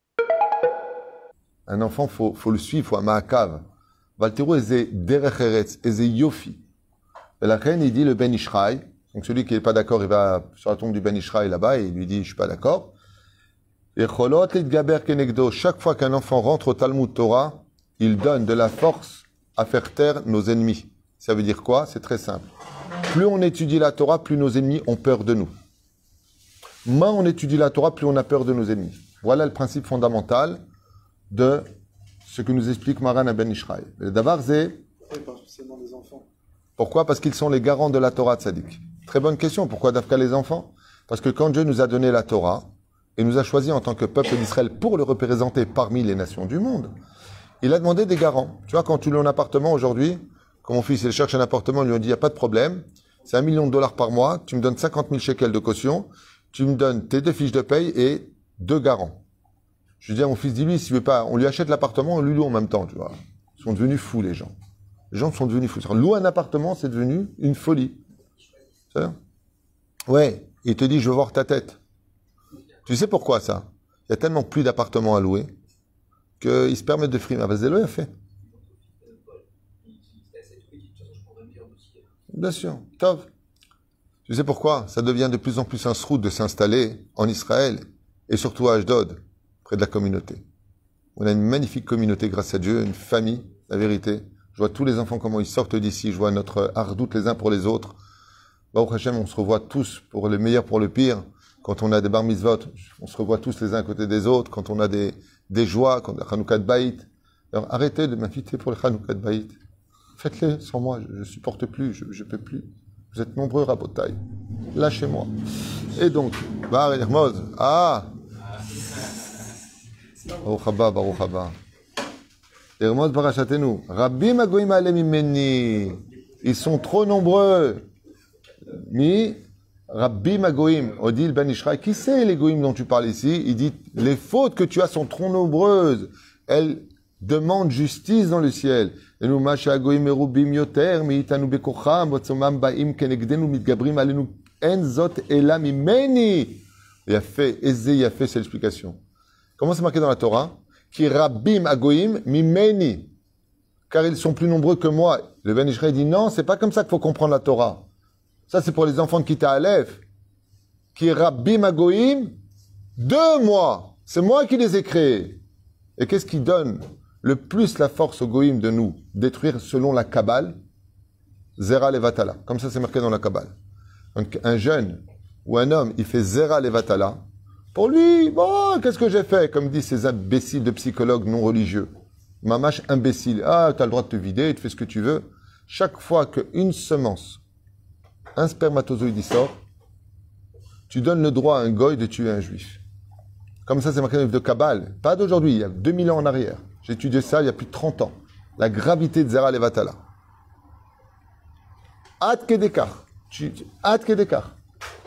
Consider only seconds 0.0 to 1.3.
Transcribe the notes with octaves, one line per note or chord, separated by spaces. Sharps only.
A#4
E5
G#5
G#5
B4